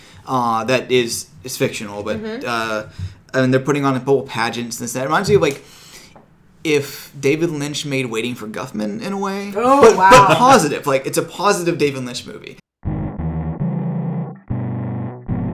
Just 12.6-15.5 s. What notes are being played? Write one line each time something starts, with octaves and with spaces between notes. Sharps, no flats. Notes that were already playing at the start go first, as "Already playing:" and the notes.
F1 G#2 D#3
D#2 E3
C#3 E3 F3 G3
G2 B2
F1 F2 G#2 B2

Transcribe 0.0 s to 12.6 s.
uh, that is is fictional, but Mm-hmm. uh, and they're putting on a couple pageants and this. That It reminds me of like. If David Lynch made Waiting for Guffman in a way, Oh, but, wow. but positive, like it's a positive David Lynch movie.